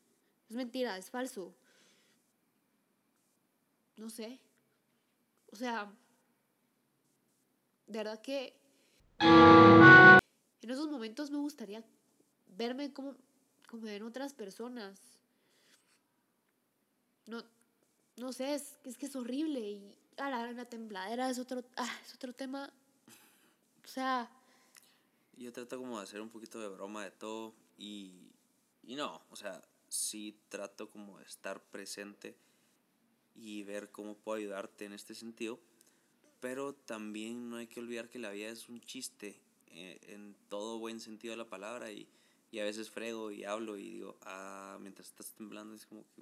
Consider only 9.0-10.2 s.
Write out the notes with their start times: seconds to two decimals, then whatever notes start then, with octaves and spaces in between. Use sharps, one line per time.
9.22 F#2 E3 A#3 C4 E4 G#5
9.47 A2 F#3 G3
9.81 C#3 F#3 G3 F#4 B4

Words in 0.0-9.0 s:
es mentira, es falso. No sé. O sea, de verdad que